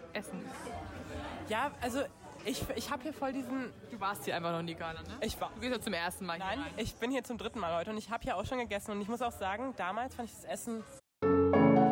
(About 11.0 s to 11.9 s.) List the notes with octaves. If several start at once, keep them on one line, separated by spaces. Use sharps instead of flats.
F#2 A4
C#3 E3 A3 C#5
F#5